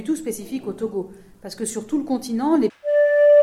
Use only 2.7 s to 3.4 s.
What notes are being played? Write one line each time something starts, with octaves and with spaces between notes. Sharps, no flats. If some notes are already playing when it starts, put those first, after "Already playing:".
D5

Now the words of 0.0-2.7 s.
tout spécifique au Togo. Parce que sur tout le continent, les